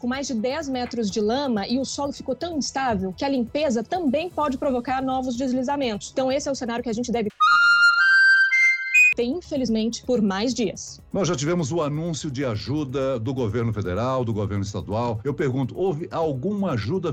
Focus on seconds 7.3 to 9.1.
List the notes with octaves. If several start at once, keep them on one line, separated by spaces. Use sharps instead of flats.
D#6
F6
G6
C7
D#7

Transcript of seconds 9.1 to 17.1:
ter, infelizmente, por mais dias. Nós já tivemos o anúncio de ajuda do governo federal, do governo estadual. Eu pergunto, houve alguma ajuda